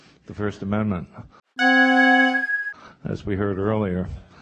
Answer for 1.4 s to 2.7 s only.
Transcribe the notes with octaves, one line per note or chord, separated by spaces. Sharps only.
C4 F#5 G#6